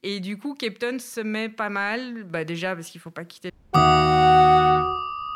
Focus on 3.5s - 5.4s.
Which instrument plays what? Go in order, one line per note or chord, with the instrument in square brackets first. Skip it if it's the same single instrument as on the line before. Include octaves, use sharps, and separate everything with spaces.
[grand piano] D#2 D#3 E5 [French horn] F#4 [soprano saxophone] F#5 [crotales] D6 D#6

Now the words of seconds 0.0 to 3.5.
Et du coup, Cape se met pas mal, bah déjà parce qu'il faut pas quitter